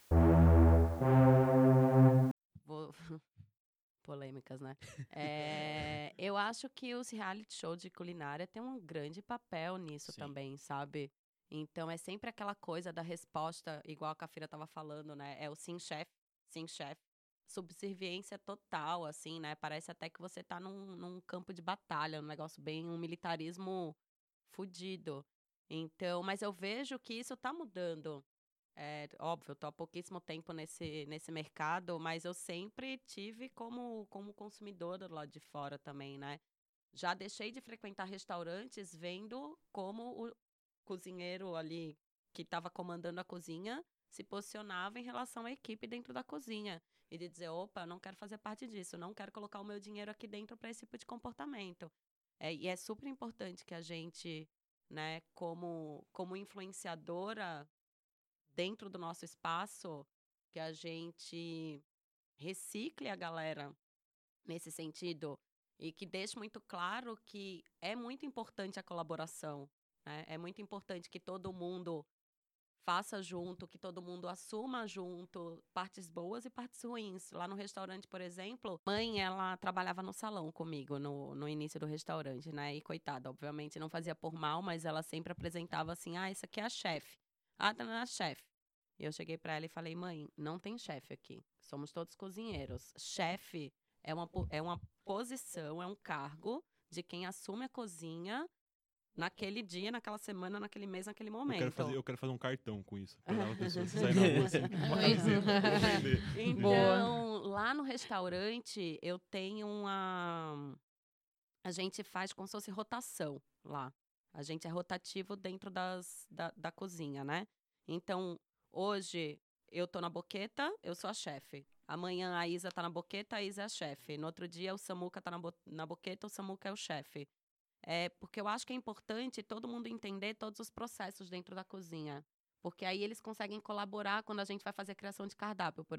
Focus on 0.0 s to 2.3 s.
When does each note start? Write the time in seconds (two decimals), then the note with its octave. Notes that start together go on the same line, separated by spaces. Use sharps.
0.11 E2
1.01 C3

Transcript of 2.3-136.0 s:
vou polêmicas, né? É, eu acho que os reality shows de culinária têm um grande papel nisso Sim. também, sabe? Então é sempre aquela coisa da resposta, igual a Cafira tava falando, né? É o sim, chefe, sim, chefe. Subserviência total, assim, né? Parece até que você tá num, num campo de batalha, um negócio bem, um militarismo fudido. Então, mas eu vejo que isso tá mudando. É, óbvio, eu tô há pouquíssimo tempo nesse, nesse mercado, mas eu sempre tive como, como consumidora do lado de fora também, né? Já deixei de frequentar restaurantes vendo como o cozinheiro ali que estava comandando a cozinha se posicionava em relação à equipe dentro da cozinha. E de dizer, opa, não quero fazer parte disso, não quero colocar o meu dinheiro aqui dentro para esse tipo de comportamento. É, e é super importante que a gente, né, como, como influenciadora dentro do nosso espaço que a gente recicle a galera nesse sentido e que deixe muito claro que é muito importante a colaboração. Né? É muito importante que todo mundo faça junto, que todo mundo assuma junto partes boas e partes ruins. Lá no restaurante, por exemplo, mãe, ela trabalhava no salão comigo no, no início do restaurante, né? E coitada, obviamente não fazia por mal, mas ela sempre apresentava assim: ah, isso aqui é a chefe. Ah, tá na chefe. E eu cheguei para ela e falei: mãe, não tem chefe aqui. Somos todos cozinheiros. Chefe é uma, é uma posição, é um cargo de quem assume a cozinha naquele dia, naquela semana, naquele mês, naquele momento. Eu quero fazer, eu quero fazer um cartão com isso. Sair na rua assim, Então, lá no restaurante, eu tenho uma. A gente faz como se fosse rotação lá. A gente é rotativo dentro das, da, da cozinha, né? Então, hoje eu tô na boqueta, eu sou a chefe. Amanhã a Isa tá na boqueta, a Isa é a chefe. No outro dia o Samuca tá na, bo na boqueta, o Samuca é o chefe. É porque eu acho que é importante todo mundo entender todos os processos dentro da cozinha. Porque aí eles conseguem colaborar quando a gente vai fazer a criação de cardápio, por